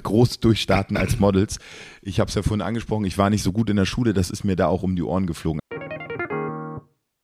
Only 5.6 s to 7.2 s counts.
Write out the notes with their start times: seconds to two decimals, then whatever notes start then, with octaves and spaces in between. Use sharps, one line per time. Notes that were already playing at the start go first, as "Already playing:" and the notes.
5.71 D#3 C#4 F4 A#4
5.81 C#5
5.91 D#5
6.00 F5
6.10 A#4
6.19 F4
6.30 D#3 A#3 C#4 F4 G#4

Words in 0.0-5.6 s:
groß durchstarten als Models. Ich habe es ja vorhin angesprochen, ich war nicht so gut in der Schule, das ist mir da auch um die Ohren geflogen.